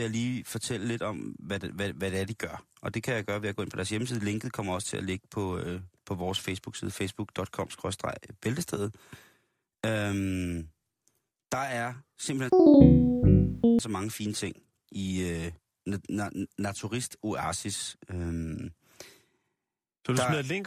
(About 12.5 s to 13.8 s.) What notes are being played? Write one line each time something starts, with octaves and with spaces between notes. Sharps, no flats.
F#4
E4
D4
C#4
D2 C#3 E3 B3
G1 G2 D3 F#3
A#3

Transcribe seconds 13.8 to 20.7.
så mange fine ting i øh, na- na- Naturist Oasis. Øhm, Så du Der- smider et link